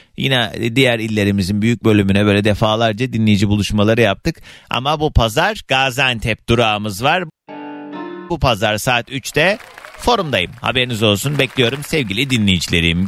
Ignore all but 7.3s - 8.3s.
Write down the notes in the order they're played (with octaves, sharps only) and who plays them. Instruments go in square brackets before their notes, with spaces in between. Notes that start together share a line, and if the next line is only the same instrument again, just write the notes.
[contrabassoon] D3 [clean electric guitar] G3 B3 [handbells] D#5 G#5 A5
[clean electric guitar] F#3 [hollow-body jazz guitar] D#4 F4 [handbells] A#5 E6 A6